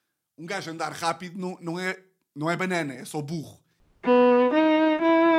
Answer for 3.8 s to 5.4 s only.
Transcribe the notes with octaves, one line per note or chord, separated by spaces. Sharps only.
B3
D#4
E4